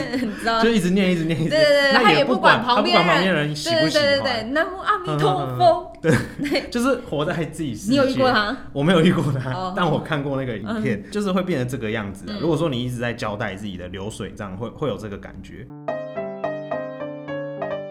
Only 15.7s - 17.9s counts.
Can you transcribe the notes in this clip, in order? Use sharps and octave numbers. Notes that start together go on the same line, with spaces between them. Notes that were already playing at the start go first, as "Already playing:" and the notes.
Already playing: D3
C4 D#5
G3 E5
D3 D#5
C4 D#5
D3 D5
D3 C#5
G3 D#5
D5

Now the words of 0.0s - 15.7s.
你知道？就一直念，一直念，一直念。对对对，他也不管旁边人喜不喜欢。对对对，南无阿弥陀佛。对，就是活在自己世界。你有遇过他？我没有遇过他，但我看过那个影片，就是会变成这个样子。如果说你一直在交代。自己的流水账会会有这个感觉。